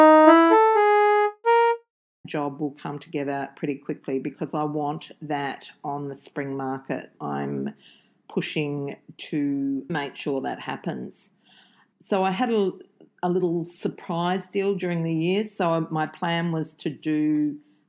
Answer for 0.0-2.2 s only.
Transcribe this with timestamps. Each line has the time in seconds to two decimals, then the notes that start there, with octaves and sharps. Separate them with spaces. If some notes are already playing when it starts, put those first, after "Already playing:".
Already playing: D#4
0.27 E4
0.51 A4
0.75 G#4
1.46 A#4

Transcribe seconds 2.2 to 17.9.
job will come together pretty quickly because I want that on the spring market. I'm pushing to make sure that happens. So I had a, a little surprise deal during the year. So my plan was to do